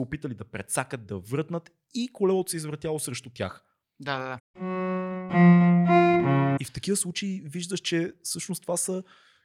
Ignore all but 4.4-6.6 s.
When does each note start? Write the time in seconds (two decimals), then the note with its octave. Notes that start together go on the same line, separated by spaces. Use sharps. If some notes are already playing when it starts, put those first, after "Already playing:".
4.59 F#3
5.30 F3
5.86 F4
6.22 C#3